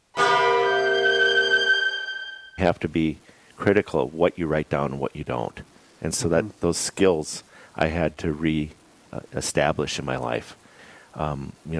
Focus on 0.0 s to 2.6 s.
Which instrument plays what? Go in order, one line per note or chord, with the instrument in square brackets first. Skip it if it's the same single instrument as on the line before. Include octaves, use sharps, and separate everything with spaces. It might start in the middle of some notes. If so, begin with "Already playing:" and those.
[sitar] C3 A#3 G4 [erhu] B5
[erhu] G6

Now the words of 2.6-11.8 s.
have to be critical of what you write down and what you don't. And so that Mm-hmm. those skills I had to re uh, in my life. Um, you